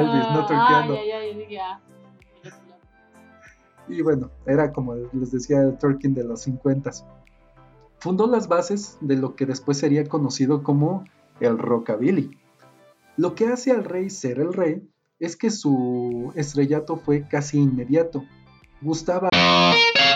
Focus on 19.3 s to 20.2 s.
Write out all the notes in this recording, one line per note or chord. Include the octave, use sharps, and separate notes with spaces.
F2
A#4
C#5 F5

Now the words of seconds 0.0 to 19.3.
Elvis, no turqueando. Ay, ay, ay, ya. Y bueno, era como les decía el twerking de los 50 fundó las bases de lo que después sería conocido como el rockabilly. Lo que hace al rey ser el rey es que su estrellato fue casi inmediato. Gustaba